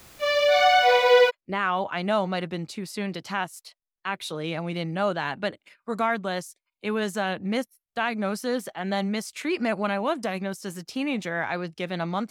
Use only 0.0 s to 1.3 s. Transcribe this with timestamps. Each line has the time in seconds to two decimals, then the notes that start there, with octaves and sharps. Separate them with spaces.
0.18 D5
0.47 F#5
0.81 B4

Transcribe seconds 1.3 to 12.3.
now I know might have been too soon to test, actually, and we didn't know that. But regardless, it was a misdiagnosis and then mistreatment. When I was diagnosed as a teenager, I was given a month